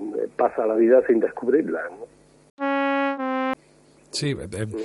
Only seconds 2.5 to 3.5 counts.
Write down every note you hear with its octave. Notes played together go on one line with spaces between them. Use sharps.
C#4
C4